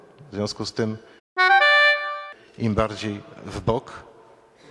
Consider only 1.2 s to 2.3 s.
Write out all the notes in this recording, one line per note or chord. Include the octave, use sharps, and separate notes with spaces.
F#4
G5
D5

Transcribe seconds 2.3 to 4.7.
im bardziej w bok,